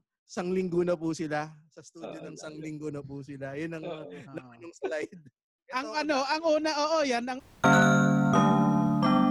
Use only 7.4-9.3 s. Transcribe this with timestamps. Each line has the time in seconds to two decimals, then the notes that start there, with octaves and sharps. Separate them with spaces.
7.64 D3 G3 A#3 C#4 F6
7.73 F#6
7.82 F6
8.33 D3 F#3 A3 D4 D#6
9.02 G3 B3 D4 D6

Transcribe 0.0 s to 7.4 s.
sang linggo na po sila. Sa studio Ah, ng sang linggo na po sila. Yun ang Oo. laman ng slide. Ang ano, ang una, oo, yan ang